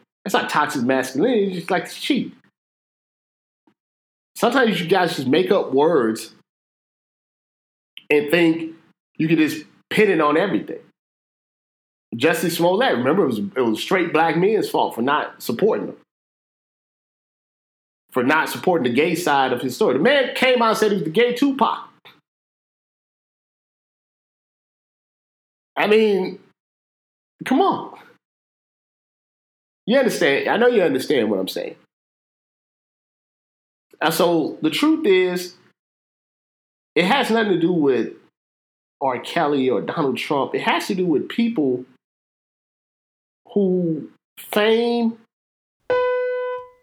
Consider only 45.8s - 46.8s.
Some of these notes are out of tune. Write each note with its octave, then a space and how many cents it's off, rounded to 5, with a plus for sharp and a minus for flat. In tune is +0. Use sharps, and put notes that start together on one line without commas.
B4 +20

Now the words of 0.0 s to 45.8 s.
that's not toxic masculinity, it's just like to cheat. Sometimes you guys just make up words and think you can just pin it on everything. Jussie Smollett, remember, it was, it was straight black men's fault for not supporting him, for not supporting the gay side of his story. The man came out and said he was the gay Tupac. I mean, come on. You understand? I know you understand what I'm saying. And so the truth is, it has nothing to do with R. Kelly or Donald Trump. It has to do with people who fame,